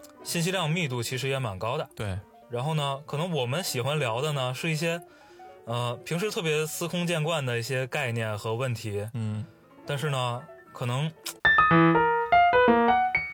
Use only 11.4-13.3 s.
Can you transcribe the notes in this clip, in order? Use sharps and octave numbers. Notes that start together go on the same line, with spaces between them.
A6
D#6
E3
A#4
F5
B4
A#3
F#5
C#7